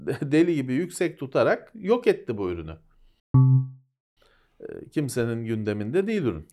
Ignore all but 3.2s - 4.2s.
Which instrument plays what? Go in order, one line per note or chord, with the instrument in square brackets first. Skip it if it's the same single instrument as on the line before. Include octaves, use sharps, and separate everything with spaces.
[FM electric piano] C3